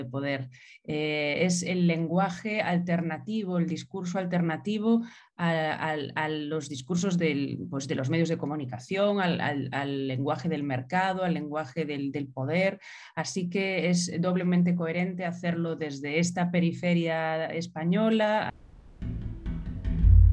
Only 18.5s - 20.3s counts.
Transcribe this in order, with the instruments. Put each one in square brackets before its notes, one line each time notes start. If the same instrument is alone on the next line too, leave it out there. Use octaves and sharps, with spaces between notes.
[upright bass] A1 F4
E4
E3
F#2
E3 F3
G#1 F2